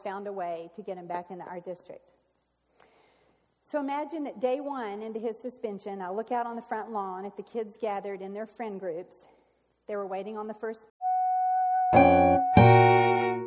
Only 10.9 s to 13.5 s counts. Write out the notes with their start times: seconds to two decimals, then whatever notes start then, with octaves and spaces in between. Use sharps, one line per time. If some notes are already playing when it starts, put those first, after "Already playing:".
11.02 F#5
11.93 F2 C#4 G5
12.57 A#2 F#4 A#4 G5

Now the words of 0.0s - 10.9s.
found a way to get him back into our district. So imagine that day one into his suspension, I look out on the front lawn at the kids gathered in their friend groups. They were waiting on the first